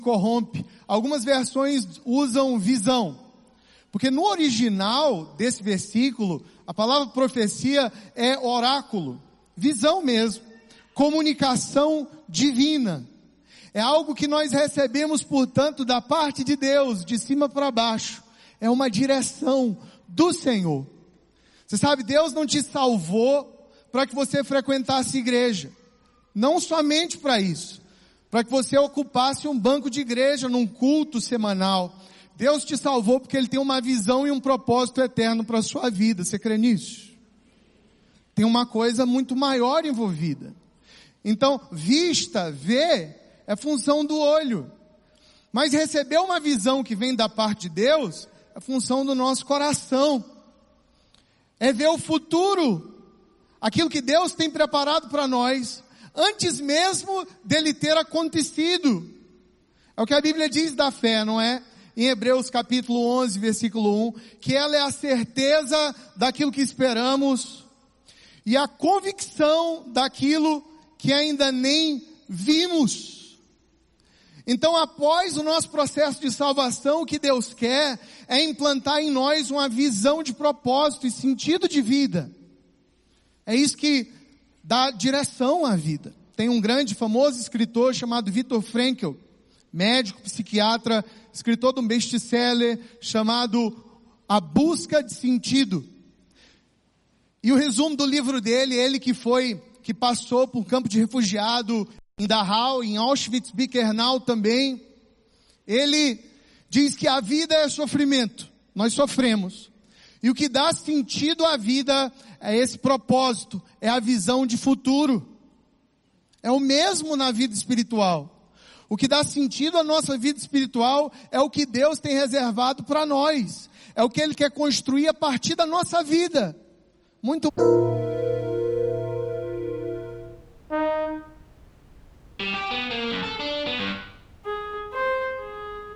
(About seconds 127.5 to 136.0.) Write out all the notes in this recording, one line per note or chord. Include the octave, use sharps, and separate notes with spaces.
A#2 D#4 F4 A#4 B4 E5
D#4
G3
G4
B3
A#3
F#2
A4
D4
B3
G2
G#4
C5
G#4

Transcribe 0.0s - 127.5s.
corrompe. Algumas versões usam visão. Porque no original desse versículo, a palavra profecia é oráculo. Visão mesmo. Comunicação divina. É algo que nós recebemos, portanto, da parte de Deus, de cima para baixo. É uma direção do Senhor. Você sabe, Deus não te salvou para que você frequentasse igreja. Não somente para isso. Para que você ocupasse um banco de igreja num culto semanal. Deus te salvou porque Ele tem uma visão e um propósito eterno para a sua vida. Você crê nisso? Tem uma coisa muito maior envolvida. Então, vista, ver, é função do olho. Mas receber uma visão que vem da parte de Deus é função do nosso coração. É ver o futuro aquilo que Deus tem preparado para nós, antes mesmo dele ter acontecido. É o que a Bíblia diz da fé, não é? Em Hebreus capítulo 11, versículo 1, que ela é a certeza daquilo que esperamos e a convicção daquilo que ainda nem vimos. Então, após o nosso processo de salvação, o que Deus quer é implantar em nós uma visão de propósito e sentido de vida. É isso que dá direção à vida. Tem um grande famoso escritor chamado Viktor Frankl, médico, psiquiatra, escritor de um best-seller chamado A Busca de Sentido. E o resumo do livro dele, ele que foi, que passou por um campo de refugiado em Dachau, em Auschwitz-Birkenau também, ele diz que a vida é sofrimento. Nós sofremos. E o que dá sentido à vida é esse propósito, é a visão de futuro. É o mesmo na vida espiritual. O que dá sentido à nossa vida espiritual é o que Deus tem reservado para nós. É o que Ele quer construir a partir da nossa vida. Muito